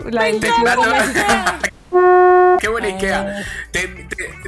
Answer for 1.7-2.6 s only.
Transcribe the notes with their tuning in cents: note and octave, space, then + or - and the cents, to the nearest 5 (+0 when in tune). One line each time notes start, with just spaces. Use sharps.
F#4 -35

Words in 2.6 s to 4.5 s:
Qué buena Ikea. Te- te-